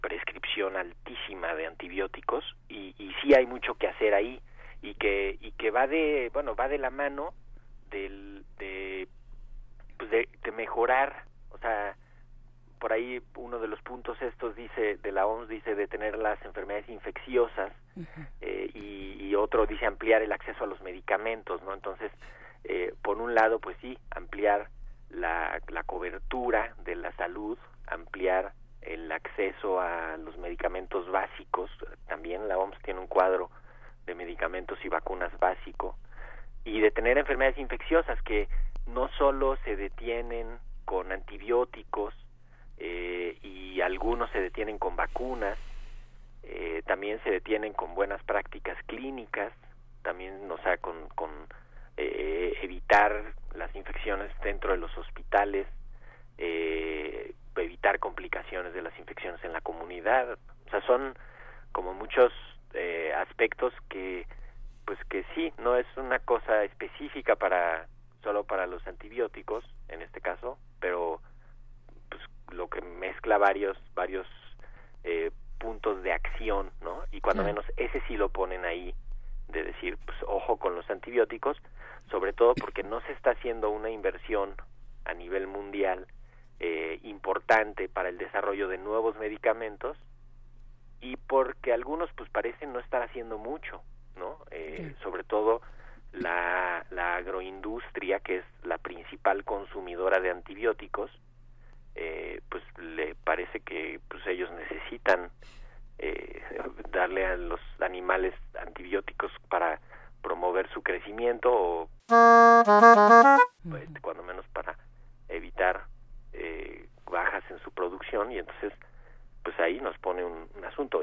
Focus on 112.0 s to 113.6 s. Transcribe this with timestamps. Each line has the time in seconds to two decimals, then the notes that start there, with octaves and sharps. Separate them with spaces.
112.10 A#3
112.67 G#3
112.81 A#3
112.95 G#3
113.09 A#3
113.23 C#4
113.37 B4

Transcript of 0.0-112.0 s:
prescripción altísima de antibióticos y, y sí hay mucho que hacer ahí. Y que y que va de bueno va de la mano del de pues de, mejorar o sea por ahí uno de los puntos estos dice de la OMS dice detener las enfermedades infecciosas eh, y, y, otro dice ampliar el acceso a los medicamentos no entonces eh, por un lado pues sí ampliar la, la cobertura de la salud ampliar el acceso a los medicamentos básicos. También la OMS tiene un cuadro de medicamentos y vacunas básico. Y detener enfermedades infecciosas que no solo se detienen con antibióticos eh, y algunos se detienen con vacunas, eh, también se detienen con buenas prácticas clínicas, también, o sea, con, con eh, evitar las infecciones dentro de los hospitales, eh, evitar complicaciones de las infecciones en la comunidad. O sea, son como muchos eh, aspectos que, pues que sí, no es una cosa específica para solo para los antibióticos en este caso, pero lo que mezcla varios varios eh, puntos de acción, ¿no? Y cuando menos ese sí lo ponen ahí de decir, pues ojo con los antibióticos, sobre todo porque no se está haciendo una inversión a nivel mundial eh, importante para el desarrollo de nuevos medicamentos y porque algunos pues parecen no estar haciendo mucho, ¿no? Eh, sobre todo la, la agroindustria, que es la principal consumidora de antibióticos, eh, pues le parece que pues ellos necesitan eh, darle a los animales antibióticos para promover su crecimiento o